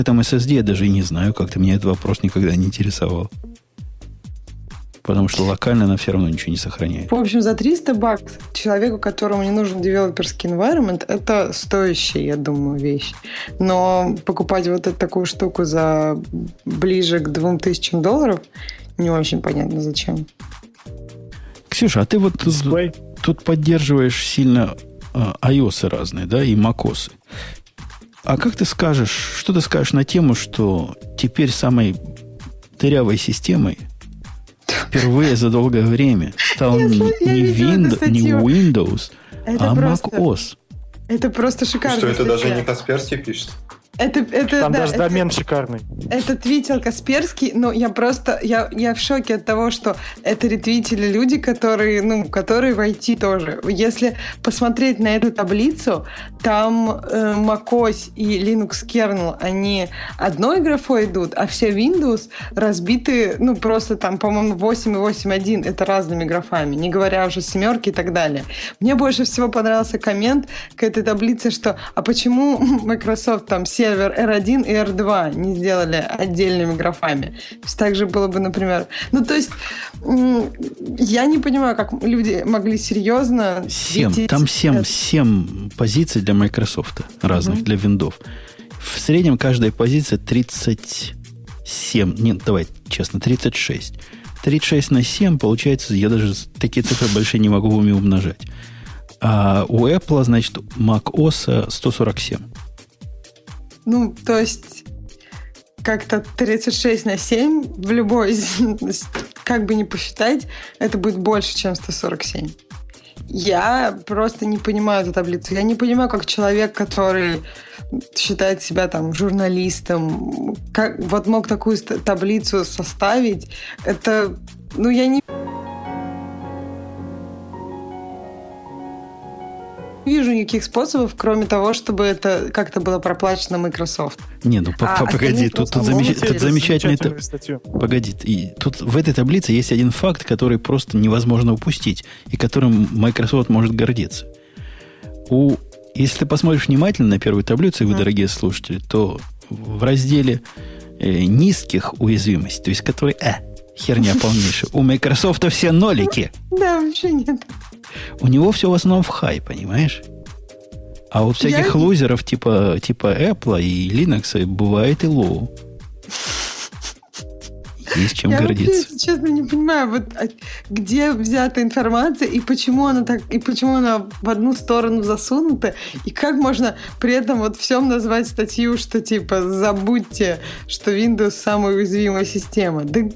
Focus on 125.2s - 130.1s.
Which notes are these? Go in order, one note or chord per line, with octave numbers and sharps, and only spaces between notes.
F#1 F#2 F3 A#3 C#4 C#5
A#5
G#5
F#1 F#2 F3 A#3 C#4 F#5
F#1 F#2 F3 A#3 C#4 G#5
F#1 F#2 F3 A#3 C#4
C#2 C#3 F#3 C#4 A#5
G#5
F#5
C#2 C#3 F#3 C#4 F5
D#5
F5
G#5
C#2 C#3 F#3 C#4 A#5
F#5
G#5
F#5
C#2 C#3 F#3 C#4 G#5
F#5
A#4
F#1 F#2 C#3 B4